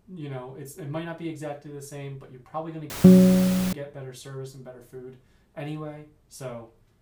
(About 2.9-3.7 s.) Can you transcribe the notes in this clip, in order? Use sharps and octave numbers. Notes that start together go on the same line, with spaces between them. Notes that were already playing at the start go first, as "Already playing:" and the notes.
F#3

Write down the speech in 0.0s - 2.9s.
You know, it's it might not be exactly the same, but you're probably going to